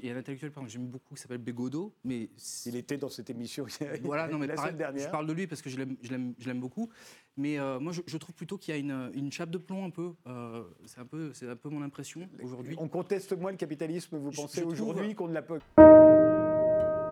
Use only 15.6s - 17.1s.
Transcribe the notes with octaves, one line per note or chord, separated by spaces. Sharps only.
D#4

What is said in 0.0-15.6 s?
y a un intellectuel que j'aime beaucoup qui s'appelle Bégodeau, mais il était dans cette émission voilà, non, mais la semaine dernière. Je parle de lui parce que je l'aime beaucoup. Mais euh, moi, je, trouve plutôt qu'il y a une, une, chape de plomb un peu. Euh, c'est un peu, c'est un peu mon impression aujourd'hui. On conteste moins le capitalisme, vous pensez aujourd'hui qu'on ne l'a pas